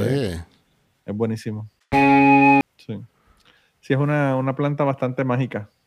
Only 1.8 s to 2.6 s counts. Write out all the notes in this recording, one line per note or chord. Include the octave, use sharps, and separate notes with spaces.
C#3 G#5